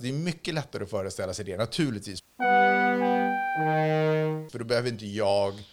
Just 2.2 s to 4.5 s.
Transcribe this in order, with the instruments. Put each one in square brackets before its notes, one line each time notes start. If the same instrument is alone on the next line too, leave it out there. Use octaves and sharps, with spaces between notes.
[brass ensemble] G3 B3 [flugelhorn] F#5
[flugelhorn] G5
[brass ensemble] D#3